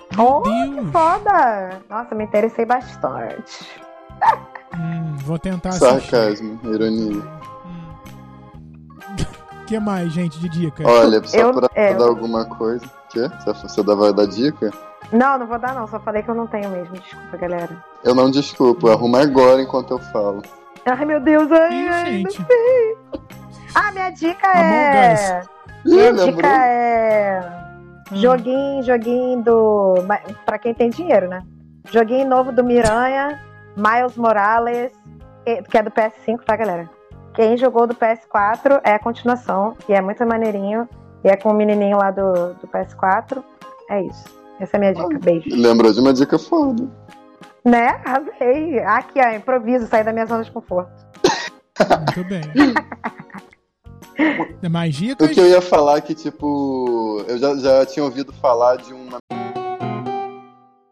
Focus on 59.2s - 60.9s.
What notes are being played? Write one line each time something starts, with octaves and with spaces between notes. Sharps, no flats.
A#2 G3 F#4
F#4
B2 G#3 F4
G4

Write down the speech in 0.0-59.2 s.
Oh, Deus. foda! Nossa, me interessei bastante. Hum, vou tentar assistir. Sarcasmo, ironia. O que mais, gente, de dica? Olha, só Eu- pra é, dar eu- alguma coisa. Quê? Você, vai dar dica? Não, não vou dar não, só falei que eu não tenho mesmo. Desculpa, galera. Eu não desculpo, arruma agora enquanto eu falo. Ai, meu Deus, ai, Ih, ai, não gente. Ah, minha dica é. Ih, Minha lembrou? dica é. Hum. Joguinho, joguinho do. Pra quem tem dinheiro, né? Joguinho novo do Miranha, Miles Morales, que é do PS5, tá, galera? Quem jogou do PS4 é a continuação, e é muito maneirinho. E é com o menininho lá do, do PS4. É isso. Essa é a minha dica. Beijo. Lembrou de uma dica foda. Né? Arrasei. Aqui, ó, improviso, sair da minha zona de conforto. Muito bem. Mais O dicas? que eu ia falar é que, tipo, eu já, já tinha ouvido falar de uma